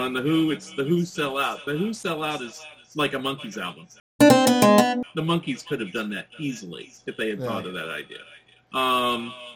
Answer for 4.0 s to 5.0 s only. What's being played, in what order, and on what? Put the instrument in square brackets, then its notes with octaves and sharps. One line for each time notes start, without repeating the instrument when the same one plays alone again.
[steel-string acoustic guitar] D4
C4
B3
G#3
B3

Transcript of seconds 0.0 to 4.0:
And the Who, it's the Who sell out. The Who sell out is like a Monkees album.